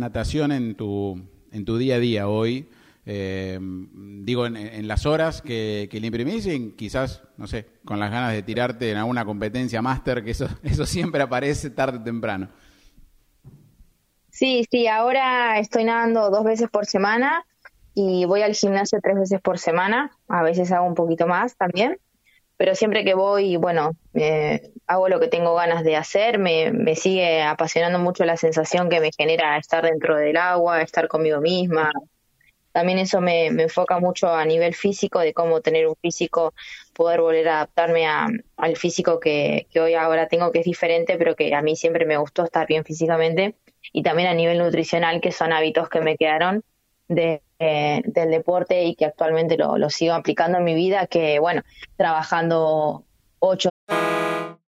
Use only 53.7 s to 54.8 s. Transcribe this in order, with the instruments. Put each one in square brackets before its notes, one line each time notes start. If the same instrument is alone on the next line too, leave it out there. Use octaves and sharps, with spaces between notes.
[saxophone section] E3 F3 G#3